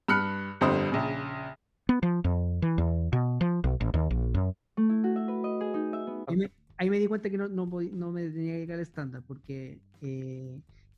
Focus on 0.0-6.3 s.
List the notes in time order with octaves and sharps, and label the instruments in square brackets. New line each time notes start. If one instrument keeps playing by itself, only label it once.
[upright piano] G2 B5 F6 F#6 C#7
G1 F2 D3 G3 C5 D#6
A#1 C#3
[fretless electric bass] B3
F3
F2
E3
E2
B2
F3
B1
A1
D#2
A#1
F#2
[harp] A3
E4
F#4
E5
B4
D#5
G#4
D#4
E5
B3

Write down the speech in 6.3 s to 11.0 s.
ahí me, ahí me di cuenta que no, no, podí- no me tenía que dedicar al stand-up porque eh,